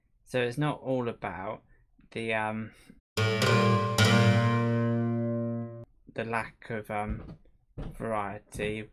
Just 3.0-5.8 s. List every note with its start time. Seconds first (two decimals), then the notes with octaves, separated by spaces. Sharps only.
3.17 A2
3.42 C3
3.46 A#2
3.98 A2
4.05 A#2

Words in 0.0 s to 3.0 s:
So it's not all about the um